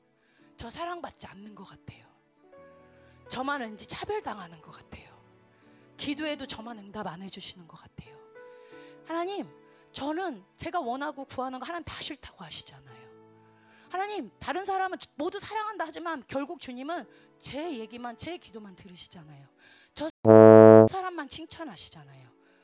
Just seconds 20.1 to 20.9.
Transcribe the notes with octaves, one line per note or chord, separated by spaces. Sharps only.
A2